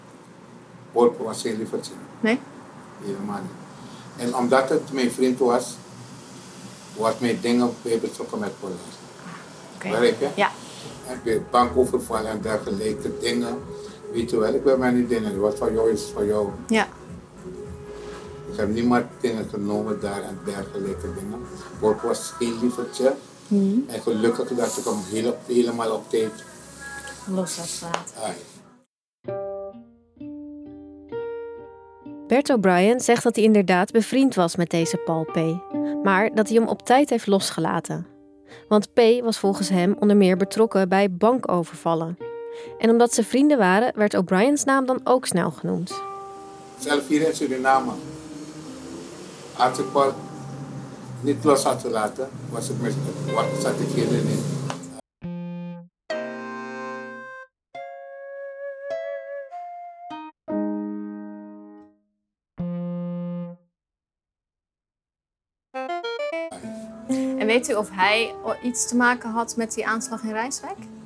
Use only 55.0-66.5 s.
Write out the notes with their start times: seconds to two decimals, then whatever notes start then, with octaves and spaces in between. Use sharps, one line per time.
55.24 F3
56.10 C3 A#3 E4 C5 D#5
57.75 C#5 F5
58.90 E5
59.50 F5
60.10 D#4
60.48 G#3 D#4 D#5
62.59 F3
65.74 C4
65.88 F4
66.04 A#4
66.19 D5
66.32 E4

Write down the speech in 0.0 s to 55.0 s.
Wolf was geen lievertje. Nee? Helemaal niet. En omdat het mijn vriend was, wordt mijn dingen bij betrokken met politie. Oké. Begrijp je? Ja. En bij bankoverval en dergelijke dingen. Weet je wel, ik ben mij niet dingen. Wat van jou is van jou. Ja. Ik heb niemand dingen genomen daar en dergelijke dingen. Wolf was heel lievertje. En gelukkig dat ik hem heel, helemaal op tijd. Los had gelaten. Ai. Bert O'Brien zegt dat hij inderdaad bevriend was met deze Paul P., maar dat hij hem op tijd heeft losgelaten. Want P. was volgens hem onder meer betrokken bij bankovervallen. En omdat ze vrienden waren, werd O'Brien's naam dan ook snel genoemd. Zelf hier in Suriname. Als ik Paul niet los had gelaten, was het met wat zat ik hier in.